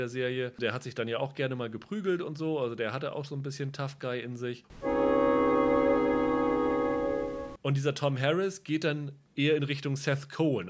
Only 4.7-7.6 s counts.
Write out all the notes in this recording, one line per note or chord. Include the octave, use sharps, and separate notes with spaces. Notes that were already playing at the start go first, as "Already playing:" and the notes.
C#2 C4 D#4 G#4 C#5